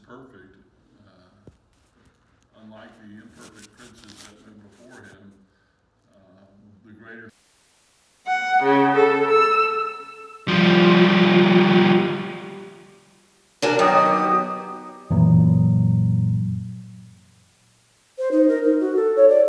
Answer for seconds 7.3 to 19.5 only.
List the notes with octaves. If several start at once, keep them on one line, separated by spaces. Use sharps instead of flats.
F#5
C#3
A4
E6
F3 G3
D4 F#4 A#4 G#5
B2 D#3 F#3 G4 D#6
F#2 A#2 E3 F#3
C5
D#4
A#4
D#4
F#4
A4
C#5
D5